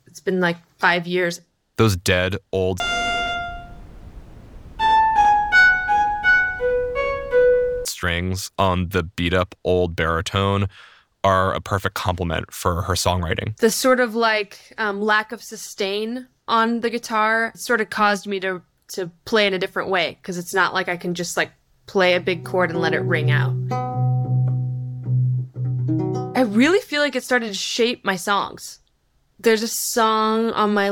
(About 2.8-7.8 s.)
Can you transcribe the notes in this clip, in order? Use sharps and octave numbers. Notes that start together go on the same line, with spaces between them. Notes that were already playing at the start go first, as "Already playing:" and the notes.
Already playing: F5
A5
G#5
F#5
G#5
F#5
B4
C#5
B4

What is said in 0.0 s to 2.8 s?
it's been like 5 years. Those dead old